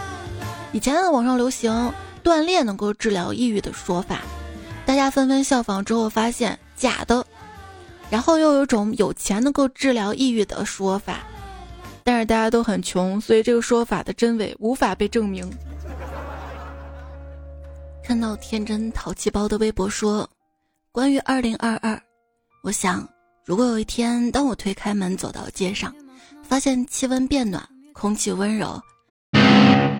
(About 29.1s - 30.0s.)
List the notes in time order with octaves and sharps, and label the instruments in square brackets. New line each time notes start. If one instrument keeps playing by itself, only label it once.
[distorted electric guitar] C#2 [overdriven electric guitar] G#2 C3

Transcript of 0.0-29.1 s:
以前的网上流行锻炼能够治疗抑郁的说法，大家纷纷效仿之后发现假的，然后又有种有钱能够治疗抑郁的说法，但是大家都很穷，所以这个说法的真伪无法被证明。看到天真淘气包的微博说：“关于二零二二，我想，如果有一天，当我推开门走到街上，发现气温变暖，空气温柔，